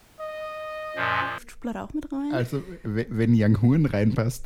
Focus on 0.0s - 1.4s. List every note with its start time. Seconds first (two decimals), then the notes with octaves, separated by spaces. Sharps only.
0.20 D#5
0.96 F#2 A#2 F3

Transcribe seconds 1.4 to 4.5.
Schublade auch mit rein? Also, we- wenn Young Horn reinpasst,